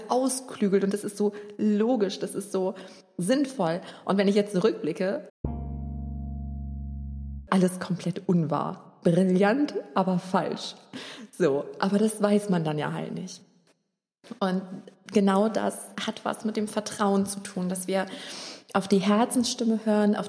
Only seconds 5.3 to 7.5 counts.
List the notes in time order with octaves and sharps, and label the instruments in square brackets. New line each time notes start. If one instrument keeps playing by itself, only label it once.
[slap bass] C#2 A#3